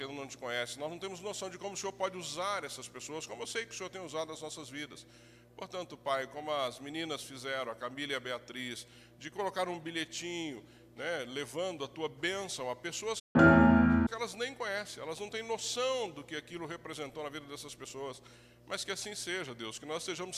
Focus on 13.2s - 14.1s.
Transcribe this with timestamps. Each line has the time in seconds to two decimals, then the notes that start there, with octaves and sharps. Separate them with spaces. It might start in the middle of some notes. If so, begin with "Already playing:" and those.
13.35 E2 A2 E3 F6